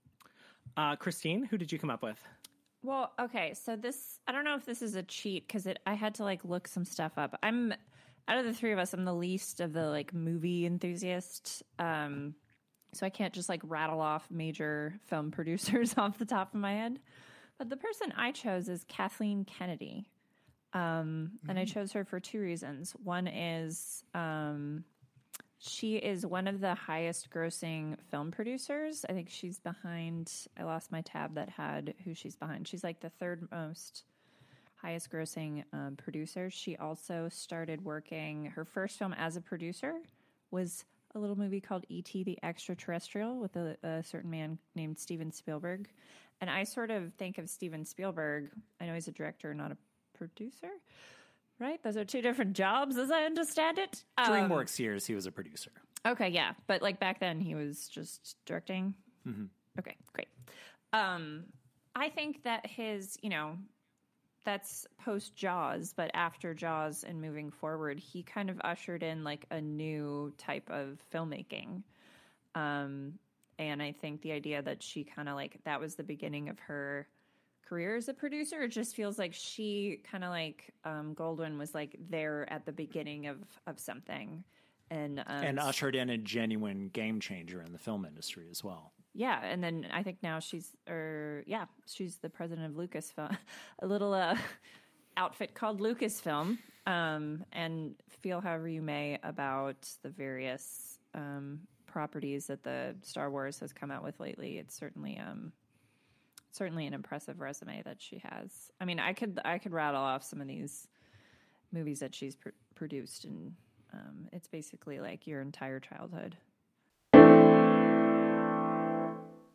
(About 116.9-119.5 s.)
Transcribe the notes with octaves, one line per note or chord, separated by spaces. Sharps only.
E3 A3 C4 D4